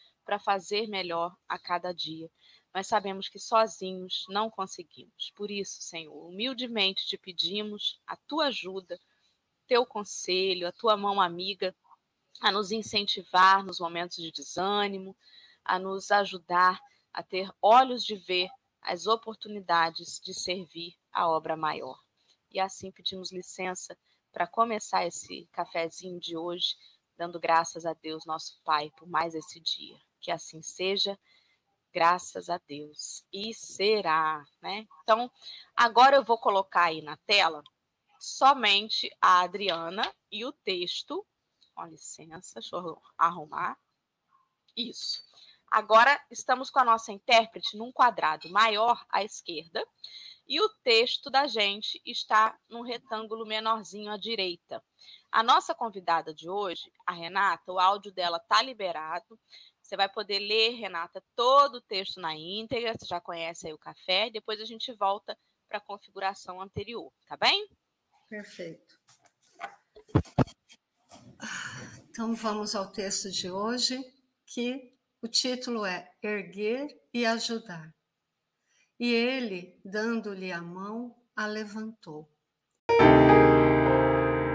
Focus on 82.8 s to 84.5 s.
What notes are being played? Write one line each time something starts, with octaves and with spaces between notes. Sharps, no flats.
A#4
D2 C3 D#3 G4 A4
G#4 A#4
A#4 C5